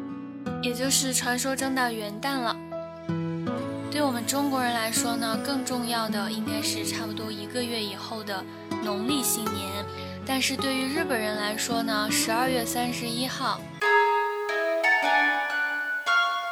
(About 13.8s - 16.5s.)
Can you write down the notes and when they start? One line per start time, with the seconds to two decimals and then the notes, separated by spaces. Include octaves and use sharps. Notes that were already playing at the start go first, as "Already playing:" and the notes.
13.81 G#4 A#5 E6
14.49 E4 D#5
14.84 F#5 A5 A#5
15.02 D4 B4 G#5
15.50 F#6
16.06 F5 C#6 F6